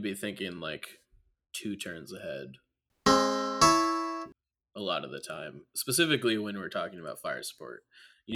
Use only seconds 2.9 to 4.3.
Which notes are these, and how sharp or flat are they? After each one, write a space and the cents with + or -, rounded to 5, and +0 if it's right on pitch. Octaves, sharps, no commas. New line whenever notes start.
G#3 +0 C4 +30
E4 +0 C#5 +0 A5 +0